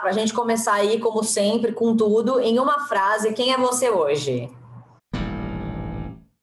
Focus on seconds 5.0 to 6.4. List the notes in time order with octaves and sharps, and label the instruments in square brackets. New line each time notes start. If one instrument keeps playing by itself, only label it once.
[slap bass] D#1 A1 G2 G3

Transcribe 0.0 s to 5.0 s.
para a gente começar aí, como sempre, com tudo, em uma frase, quem é você hoje?